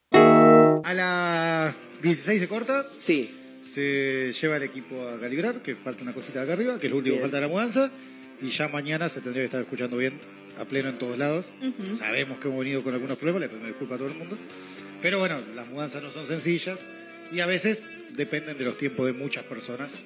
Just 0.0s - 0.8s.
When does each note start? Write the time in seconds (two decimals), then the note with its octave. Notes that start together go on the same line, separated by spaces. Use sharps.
0.14 D#3 A#3 F#4 G#4 E5